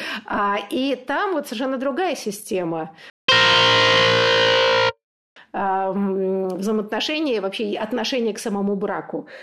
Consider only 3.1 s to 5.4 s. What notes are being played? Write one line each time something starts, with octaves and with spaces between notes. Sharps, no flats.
A#4 C5